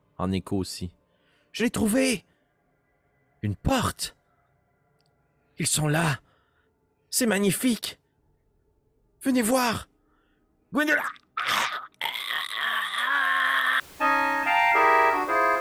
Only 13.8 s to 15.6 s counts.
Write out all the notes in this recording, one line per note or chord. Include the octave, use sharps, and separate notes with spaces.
C#4 D#4 D#5 G#5 A5
F5 G5 A5 A#5
E4 G4 G#4 A#4 D5 E5
D4 F#4
E4 F4 G#4 C5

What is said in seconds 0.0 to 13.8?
en écho aussi. Je l'ai trouvé Une porte Ils sont là C'est magnifique Venez voir Gwendoline